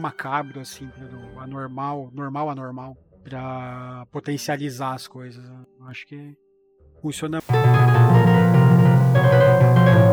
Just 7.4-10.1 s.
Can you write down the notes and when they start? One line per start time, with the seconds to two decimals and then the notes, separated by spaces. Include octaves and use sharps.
7.49 B2 A4
7.64 B2
7.74 G#4
7.79 B2
7.88 G#4
7.94 A#2 A4
8.09 F3 A#4
8.24 F3 A#4
8.34 B4
8.39 A#2
8.54 C3 A#4
8.70 F3
8.79 A#4
8.84 C3 B4
9.00 F3
9.15 B2 C#5
9.24 C5
9.30 B2 B4
9.40 C5
9.46 B2
9.60 B2
9.75 F3 C5
9.86 A2 C#5